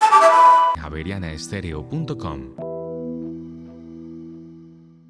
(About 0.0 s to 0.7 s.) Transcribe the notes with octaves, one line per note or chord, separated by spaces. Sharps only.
A5
D6
E5
B5